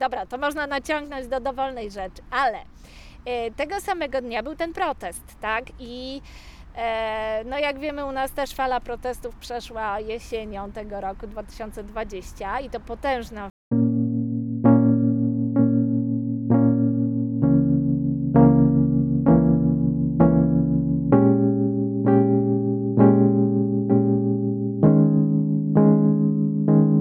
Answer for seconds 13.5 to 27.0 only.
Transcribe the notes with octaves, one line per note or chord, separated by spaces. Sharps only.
A#2 A#3 C#4
A#2 A#3 C#4
A#2 A#3 C#4
A#2 A#3 C#4
C#2 C#3 E3 A#3 C#4
C#2 C#3 E3 A#3 C#4
C#2 C#3 E3 A#3 C#4
C#2 C#3 E3 A#3 C#4
A#2 G#3 C#4 G4
A#2 G#3 C#4 G4
A#2 G#3 C#4 G4
A#2 G#3 C#4 G4
D#3 G#3 C#4
D#3 G#3 C#4
D#3 G#3 C#4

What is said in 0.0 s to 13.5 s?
Dobra, to można naciągnąć do dowolnej rzeczy, ale tego samego dnia był ten protest, tak? I no jak wiemy, u nas też fala protestów przeszła jesienią tego roku 2020 i to potężna